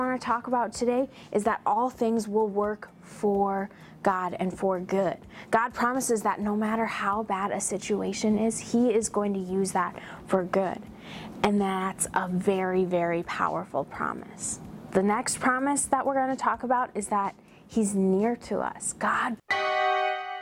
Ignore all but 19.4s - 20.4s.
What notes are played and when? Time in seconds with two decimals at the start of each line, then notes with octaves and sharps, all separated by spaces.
19.51 G4 D#5 F#5 G5 C#6 B6